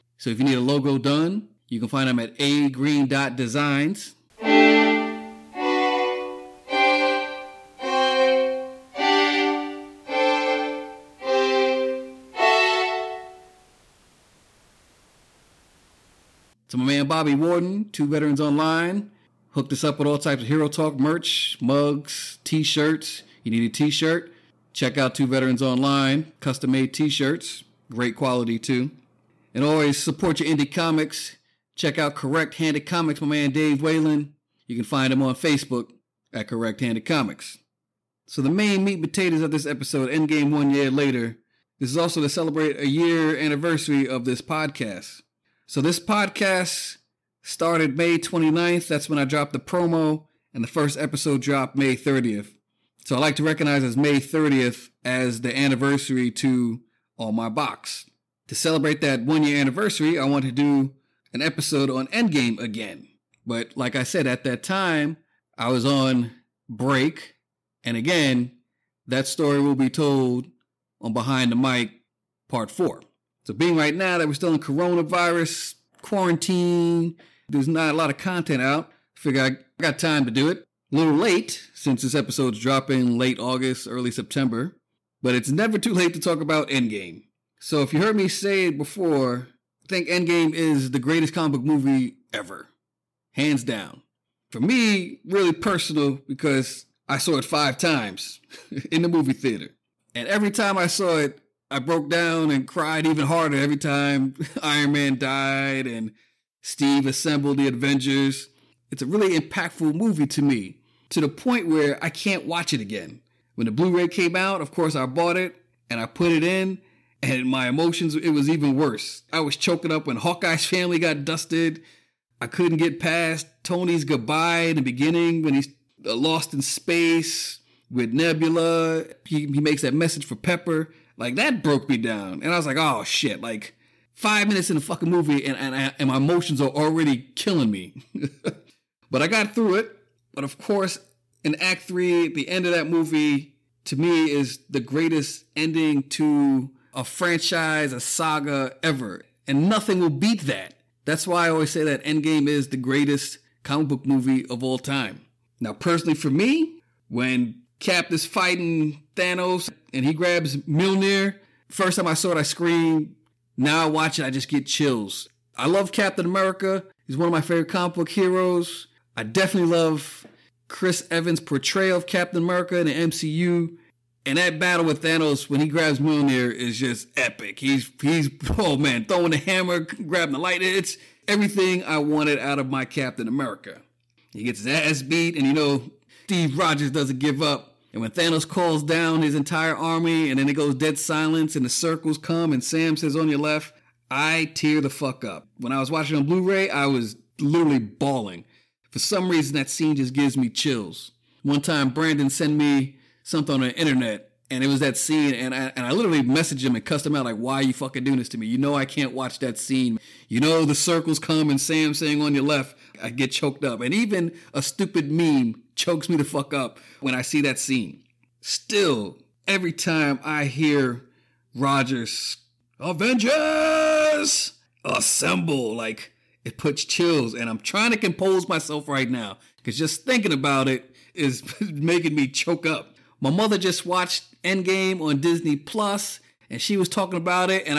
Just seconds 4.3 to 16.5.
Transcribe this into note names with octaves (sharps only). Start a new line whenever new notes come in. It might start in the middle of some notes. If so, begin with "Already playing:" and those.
A3 D4 G4
D4 F#4 B4
D4 G4 C5 G5
C4 F#4 C5 G5
D4 G4 D5 F#5
D4 A4 C5 G5
C4 G4 C5
F#4 A4 E5 A5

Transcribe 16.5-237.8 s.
To my man Bobby Warden, Two Veterans Online, hooked us up with all types of Hero Talk merch, mugs, t-shirts. You need a t-shirt? Check out Two Veterans Online, custom made t-shirts, great quality too. And always support your indie comics. Check out Correct Handed Comics, my man Dave Whalen. You can find him on Facebook at Correct Handed Comics. So the main meat potatoes of this episode, Endgame one year later, this is also to celebrate a year anniversary of this podcast. So this podcast started May 29th. That's when I dropped the promo, and the first episode dropped May 30th. So I like to recognize as May 30th as the anniversary to On My Box. To celebrate that one year anniversary, I want to do an episode on Endgame again. But like I said, at that time, I was on break. And again, that story will be told on Behind the Mic Part 4. So, being right now that we're still in coronavirus quarantine, there's not a lot of content out. Figure I got time to do it. A little late since this episode's dropping late August, early September, but it's never too late to talk about Endgame. So, if you heard me say it before, I think Endgame is the greatest comic book movie ever. Hands down. For me, really personal because I saw it five times in the movie theater. And every time I saw it, I broke down and cried even harder every time Iron Man died and Steve assembled the Avengers. It's a really impactful movie to me, to the point where I can't watch it again. When the Blu ray came out, of course, I bought it and I put it in, and my emotions, it was even worse. I was choking up when Hawkeye's family got dusted. I couldn't get past Tony's goodbye in the beginning when he's lost in space with Nebula. He, he makes that message for Pepper. Like that broke me down. And I was like, oh shit, like five minutes in the fucking movie and, and, and my emotions are already killing me. but I got through it. But of course, in Act Three, the end of that movie, to me, is the greatest ending to a franchise, a saga ever. And nothing will beat that. That's why I always say that Endgame is the greatest comic book movie of all time. Now, personally, for me, when Cap is fighting Thanos and he grabs Mjolnir, first time I saw it, I screamed. Now I watch it, I just get chills. I love Captain America. He's one of my favorite comic book heroes. I definitely love Chris Evans' portrayal of Captain America in the MCU. And that battle with Thanos when he grabs Mjolnir is just epic. He's he's oh man, throwing the hammer, grabbing the light. It's everything I wanted out of my Captain America. He gets his ass beat, and you know, Steve Rogers doesn't give up. And when Thanos calls down his entire army, and then it goes dead silence, and the circles come, and Sam says on your left, I tear the fuck up. When I was watching on Blu-ray, I was literally bawling. For some reason, that scene just gives me chills. One time, Brandon sent me something on the internet, and it was that scene, and I, and I literally messaged him and cussed him out, like, why are you fucking doing this to me? You know I can't watch that scene. You know the circles come and Sam saying on your left, I get choked up. And even a stupid meme chokes me the fuck up when I see that scene. Still, every time I hear Rogers, Avengers, assemble, like, it puts chills, and I'm trying to compose myself right now because just thinking about it is making me choke up. My mother just watched Endgame on Disney Plus, and she was talking about it, and